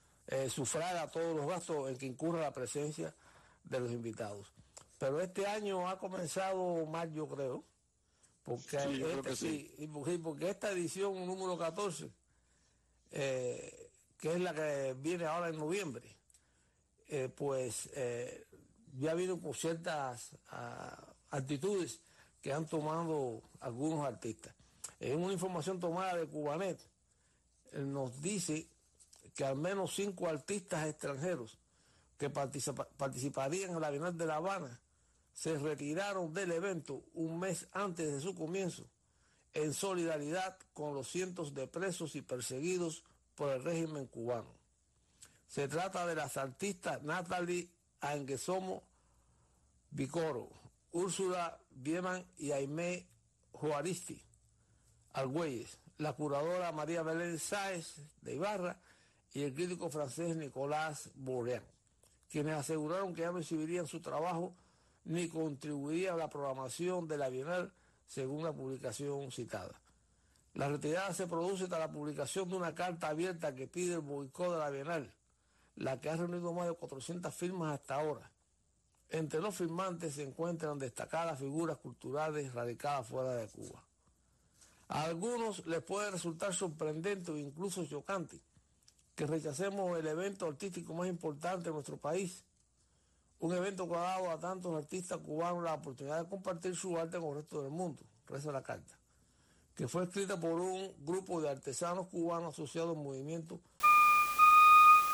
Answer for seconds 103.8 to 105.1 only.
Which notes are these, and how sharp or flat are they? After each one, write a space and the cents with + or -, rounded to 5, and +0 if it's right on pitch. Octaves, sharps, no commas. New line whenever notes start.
D#6 -45
D#6 -15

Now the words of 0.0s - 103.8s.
eh, sufraga todos los gastos en que incurra la presencia de los invitados. Pero este año ha comenzado mal, yo creo, porque, Sí, yo creo este- sí. porque- porque esta edición número 14, eh, que es la que viene ahora en noviembre, eh, pues eh, ya vino con ciertas ah, actitudes que han tomado algunos artistas. En una información tomada de Cubanet, nos dice que al menos cinco artistas extranjeros que participa- participarían en la Bienal de La Habana se retiraron del evento un mes antes de su comienzo en solidaridad con los cientos de presos y perseguidos por el régimen cubano. Se trata de las artistas Natalie Anguesomo Vicoro, Úrsula Bieman y Aimé Juaristi Argüelles, la curadora María Belén Sáez de Ibarra y el crítico francés Nicolás Bourrian, quienes aseguraron que ya no exhibirían su trabajo ni contribuirían a la programación de la Bienal según la publicación citada. La retirada se produce tras la publicación de una carta abierta que pide el boicot de la Bienal, la que ha reunido más de 400 firmas hasta ahora. Entre los firmantes se encuentran destacadas figuras culturales radicadas fuera de Cuba. A algunos les puede resultar sorprendente o incluso chocante que rechacemos el evento artístico más importante de nuestro país, un evento que ha dado a tantos artistas cubanos la oportunidad de compartir su arte con el resto del mundo, reza la carta, que fue escrita por un grupo de artesanos cubanos asociados al movimiento